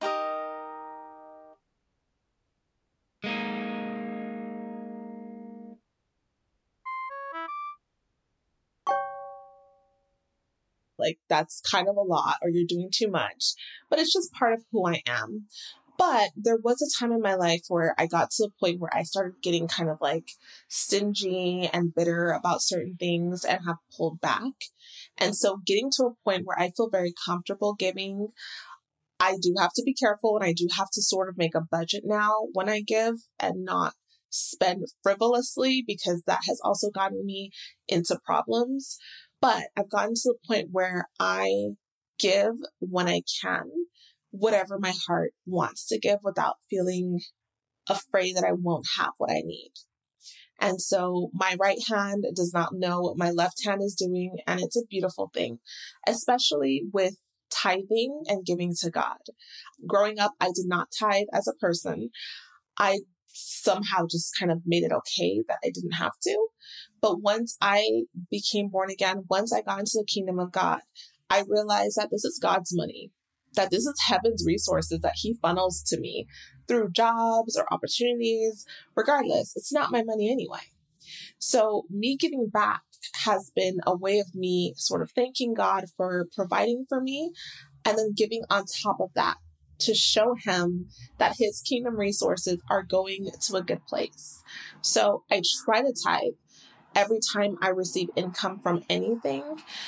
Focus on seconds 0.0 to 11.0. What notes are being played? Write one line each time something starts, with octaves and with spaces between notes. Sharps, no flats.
D#4 G4 A#4 D#5
G#3 A#3 D#4
C6
C#5
E4
D6
C#5 G5 C#6